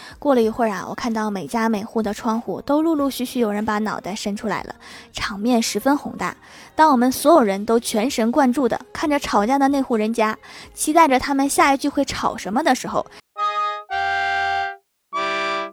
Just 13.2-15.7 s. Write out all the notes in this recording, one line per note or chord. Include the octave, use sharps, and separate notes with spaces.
G#4 D#5 D#6
G4 F5 G5
G3 E4 D6